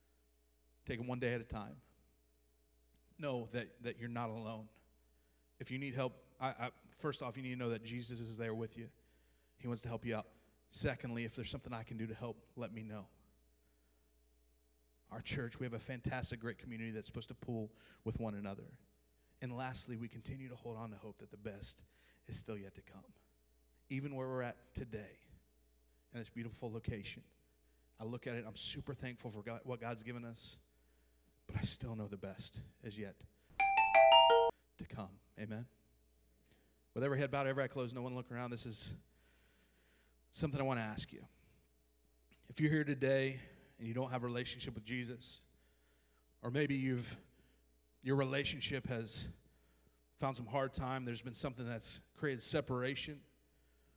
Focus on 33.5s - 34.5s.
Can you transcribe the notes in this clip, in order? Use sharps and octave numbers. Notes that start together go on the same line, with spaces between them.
G5
A5
E5 G5
A#5
A#4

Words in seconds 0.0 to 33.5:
Take it one day at a time. Know that, that you're not alone. If you need help, I, I, first off, you need to know that Jesus is there with you. He wants to help you out. Secondly, if there's something I can do to help, let me know. Our church, we have a fantastic, great community that's supposed to pull with one another. And lastly, we continue to hold on to hope that the best is still yet to come. Even where we're at today, in this beautiful location, I look at it, I'm super thankful for God, what God's given us but I still know the best is yet